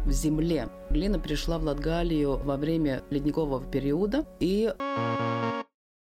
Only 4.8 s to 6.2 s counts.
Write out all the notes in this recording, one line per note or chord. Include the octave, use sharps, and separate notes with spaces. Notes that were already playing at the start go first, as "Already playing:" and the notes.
Already playing: C#4
A#2
A#2
A#3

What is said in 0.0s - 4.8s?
в земле. Глина пришла в Латгалию во время ледникового периода, и